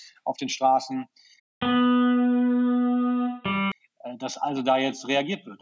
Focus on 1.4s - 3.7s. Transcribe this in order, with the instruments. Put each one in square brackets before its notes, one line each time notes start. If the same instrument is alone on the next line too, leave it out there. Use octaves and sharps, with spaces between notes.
[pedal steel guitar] B3
G3